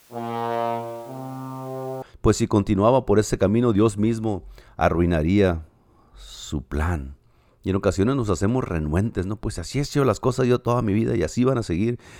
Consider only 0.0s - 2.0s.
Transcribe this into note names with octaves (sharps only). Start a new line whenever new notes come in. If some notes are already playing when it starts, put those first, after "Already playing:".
A#2
C3